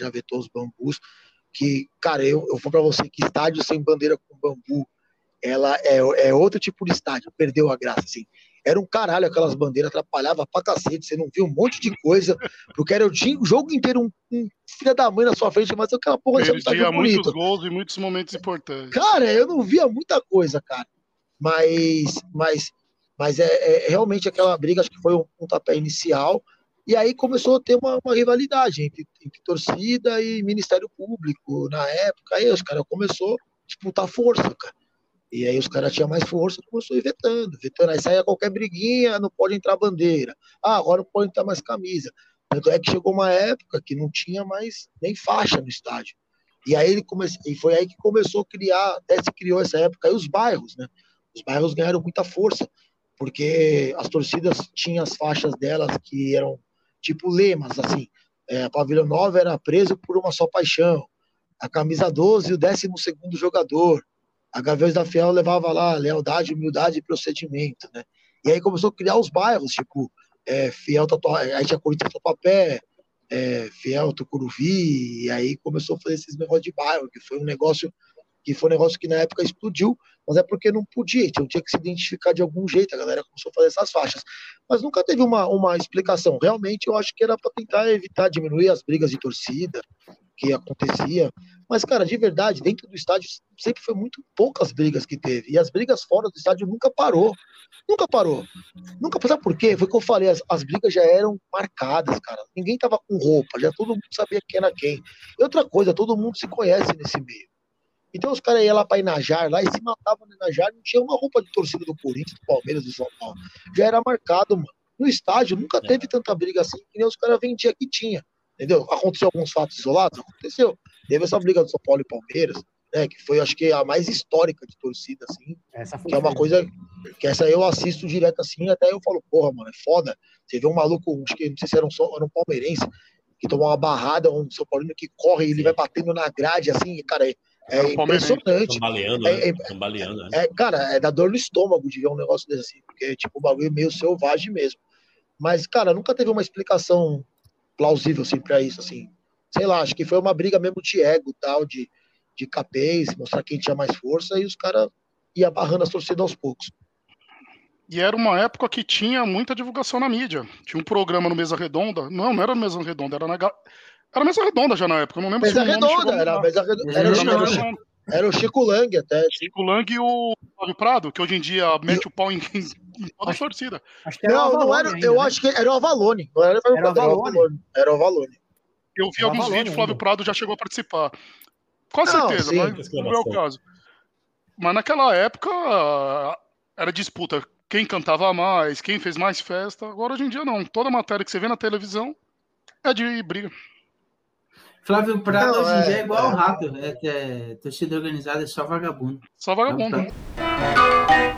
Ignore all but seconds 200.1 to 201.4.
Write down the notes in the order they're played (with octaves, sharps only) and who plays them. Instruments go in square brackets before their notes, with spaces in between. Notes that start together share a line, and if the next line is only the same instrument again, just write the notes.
[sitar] A#2 E4
A2 C#3
[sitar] A#2 B3 G#4 [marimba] D6 D#6 F#6
[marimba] D6
[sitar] A#2 B3 D#4 [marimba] G5 A#6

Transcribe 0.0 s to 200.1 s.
já vetou os bambus, que, cara, eu, eu vou pra você que estádio sem bandeira com bambu, ela é, é outro tipo de estádio, perdeu a graça, assim. Era um caralho aquelas bandeiras, atrapalhava pra cacete, você não viu um monte de coisa, porque era o, o jogo inteiro um, um filho da mãe na sua frente, mas aquela porra você não muitos gols e muitos momentos importantes. Cara, eu não via muita coisa, cara. Mas, mas, mas é, é realmente aquela briga, acho que foi um pontapé inicial, e aí começou a ter uma, uma rivalidade entre, entre, torcida e Ministério Público na época. Aí os caras começou a disputar força, cara. E aí os caras tinham mais força, começou a ir vetando, vetando. Aí saía qualquer briguinha, não pode entrar bandeira. Ah, agora não pode entrar mais camisa. Tanto é que chegou uma época que não tinha mais nem faixa no estádio. E aí ele comece... e foi aí que começou a criar, até se criou essa época, aí os bairros, né? Os bairros ganharam muita força, porque as torcidas tinham as faixas delas que eram tipo lemas, assim. É, a Pavilhão 9 era preso por uma só paixão. A camisa 12, o 12 segundo jogador a Gaviões da Fiel levava lá lealdade, humildade e procedimento, né? E aí começou a criar os bairros, tipo, é, Fiel Tatuapé, aí tinha Corinthians Tatuapé, é, Fiel Tucuruvi, e aí começou a fazer esses negócios de bairro, que foi um negócio que foi um negócio que na época explodiu, mas é porque não podia, então tinha que se identificar de algum jeito, a galera começou a fazer essas faixas. Mas nunca teve uma, uma explicação. Realmente eu acho que era para tentar evitar, diminuir as brigas de torcida, que acontecia. Mas, cara, de verdade, dentro do estádio sempre foi muito poucas brigas que teve. E as brigas fora do estádio nunca parou. Nunca parou. Nunca Sabe por quê? Foi o que eu falei, as, as brigas já eram marcadas, cara. Ninguém tava com roupa, já todo mundo sabia quem era quem. E outra coisa, todo mundo se conhece nesse meio. Então os caras iam lá para Inajar lá e se matavam no Inajar, não tinha uma roupa de torcida do Corinthians, do Palmeiras, do São Paulo. Já era marcado, mano. No estádio nunca é. teve tanta briga assim, que nem os caras vendiam que tinha. Entendeu? Aconteceu alguns fatos isolados? Aconteceu. Teve essa briga do São Paulo e Palmeiras, né? Que foi, acho que, a mais histórica de torcida, assim. Essa que é uma coisa que essa eu assisto direto assim, até eu falo, porra, mano, é foda. Você vê um maluco, acho que não sei se era um, era um palmeirense, que tomou uma barrada, um São Paulino que corre e ele vai batendo na grade, assim, cara, é, é impressionante. Tambaleando, é, né? Tambaleando, né? É, cara, é da dor no estômago de ver um negócio desse assim, porque tipo, o bagulho é meio selvagem mesmo. Mas, cara, nunca teve uma explicação plausível assim, para isso, assim. Sei lá, acho que foi uma briga mesmo de ego, tal, de, de capês, mostrar quem tinha mais força, e os caras iam barrando as torcidas aos poucos. E era uma época que tinha muita divulgação na mídia. Tinha um programa no Mesa Redonda. Não, não era Mesa Redonda, era na. Era Mesa Redonda já na época, eu não lembro mesa se redonda, era, mesa redonda, era, era, era, o Chico, era o Chico Lang até. Chico Lang e o Flávio Prado, que hoje em dia mete o pau em, toda a torcida. não, não era, ainda, eu né? acho que era o Avalone. Não era, era, o Avalone. Era o Avalone. Eu vi alguns vídeos, Flávio Prado já chegou a participar. Com certeza, sim, mas não é o caso. Mas naquela época era disputa. Quem cantava mais, quem fez mais festa. Agora hoje em dia não. Toda matéria que você vê na televisão é de briga. Flávio Prado hoje em dia é, é igual é. ao rato, é, é torcida organizada é só vagabundo. Só vagabundo.